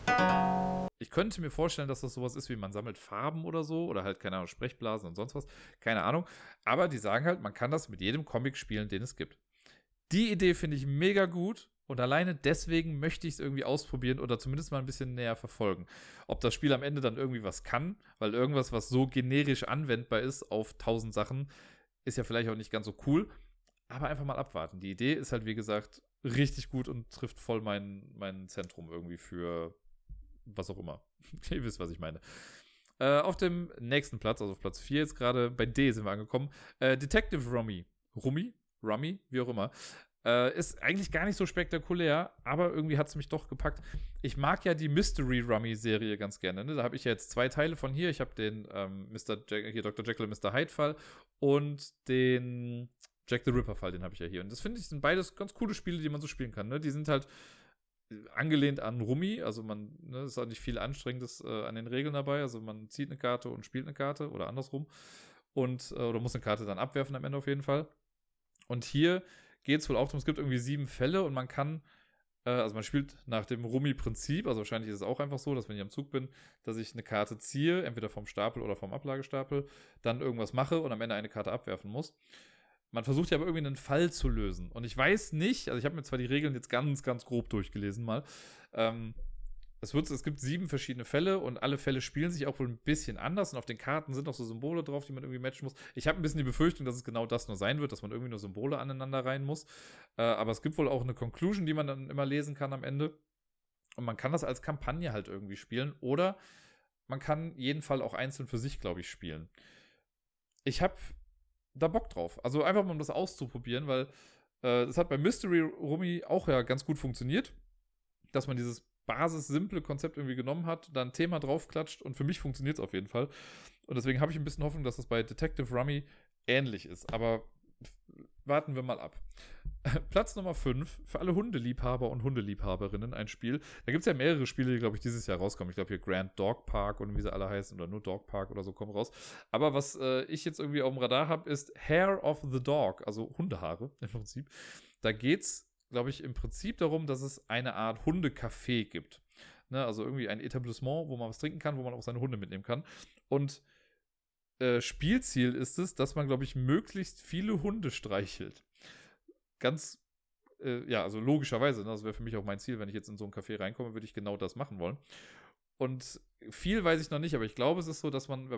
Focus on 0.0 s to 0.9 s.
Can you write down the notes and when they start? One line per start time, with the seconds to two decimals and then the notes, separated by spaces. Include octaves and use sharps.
0.07 B3
0.18 F#3
0.29 C#3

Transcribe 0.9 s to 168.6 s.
Ich könnte mir vorstellen, dass das sowas ist, wie man sammelt Farben oder so oder halt, keine Ahnung, Sprechblasen und sonst was. Keine Ahnung. Aber die sagen halt, man kann das mit jedem Comic spielen, den es gibt. Die Idee finde ich mega gut und alleine deswegen möchte ich es irgendwie ausprobieren oder zumindest mal ein bisschen näher verfolgen. Ob das Spiel am Ende dann irgendwie was kann, weil irgendwas, was so generisch anwendbar ist auf tausend Sachen, ist ja vielleicht auch nicht ganz so cool. Aber einfach mal abwarten. Die Idee ist halt, wie gesagt, richtig gut und trifft voll mein, mein Zentrum irgendwie für was auch immer. Ihr wisst, was ich meine. Äh, auf dem nächsten Platz, also auf Platz 4 jetzt gerade, bei D sind wir angekommen. Äh, Detective Rummy. Rummy? Rummy? Wie auch immer. Äh, ist eigentlich gar nicht so spektakulär, aber irgendwie hat es mich doch gepackt. Ich mag ja die Mystery Rummy-Serie ganz gerne. Ne? Da habe ich ja jetzt zwei Teile von hier. Ich habe den ähm, Mr. Jack, hier Dr. Jekyll und Mr. Hyde-Fall und den Jack the Ripper-Fall, den habe ich ja hier. Und das finde ich sind beides ganz coole Spiele, die man so spielen kann. Ne? Die sind halt angelehnt an Rummy, also man, ne, ist auch nicht viel Anstrengendes äh, an den Regeln dabei. Also man zieht eine Karte und spielt eine Karte oder andersrum. Und, äh, oder muss eine Karte dann abwerfen am Ende auf jeden Fall. Und hier geht es wohl auch darum, es gibt irgendwie sieben Fälle und man kann, äh, also man spielt nach dem Rummi-Prinzip, also wahrscheinlich ist es auch einfach so, dass wenn ich am Zug bin, dass ich eine Karte ziehe, entweder vom Stapel oder vom Ablagestapel, dann irgendwas mache und am Ende eine Karte abwerfen muss. Man versucht ja aber irgendwie einen Fall zu lösen. Und ich weiß nicht, also ich habe mir zwar die Regeln jetzt ganz, ganz grob durchgelesen mal, ähm, es, wird, es gibt sieben verschiedene Fälle und alle Fälle spielen sich auch wohl ein bisschen anders und auf den Karten sind auch so Symbole drauf, die man irgendwie matchen muss. Ich habe ein bisschen die Befürchtung, dass es genau das nur sein wird, dass man irgendwie nur Symbole aneinander rein muss. Äh, aber es gibt wohl auch eine Conclusion, die man dann immer lesen kann am Ende. Und man kann das als Kampagne halt irgendwie spielen oder man kann jeden Fall auch einzeln für sich, glaube ich, spielen. Ich habe da Bock drauf. Also einfach mal um das auszuprobieren, weil äh, das hat bei Mystery Rummy auch ja ganz gut funktioniert, dass man dieses Basis simple Konzept irgendwie genommen hat, dann ein Thema draufklatscht und für mich funktioniert es auf jeden Fall. Und deswegen habe ich ein bisschen Hoffnung, dass das bei Detective Rummy ähnlich ist. Aber warten wir mal ab. Platz Nummer 5 für alle Hundeliebhaber und Hundeliebhaberinnen ein Spiel. Da gibt es ja mehrere Spiele, die, glaube ich, dieses Jahr rauskommen. Ich glaube, hier Grand Dog Park und wie sie alle heißen oder nur Dog Park oder so kommen raus. Aber was äh, ich jetzt irgendwie auf dem Radar habe, ist Hair of the Dog, also Hundehaare im Prinzip. Da geht's glaube ich, im Prinzip darum, dass es eine Art Hundecafé gibt. Ne, also irgendwie ein Etablissement, wo man was trinken kann, wo man auch seine Hunde mitnehmen kann. Und äh, Spielziel ist es, dass man, glaube ich, möglichst viele Hunde streichelt. Ganz, äh, ja, also logischerweise, ne, das wäre für mich auch mein Ziel, wenn ich jetzt in so ein Café reinkomme, würde ich genau das machen wollen. Und viel weiß ich noch nicht, aber ich glaube, es ist so, dass man, wenn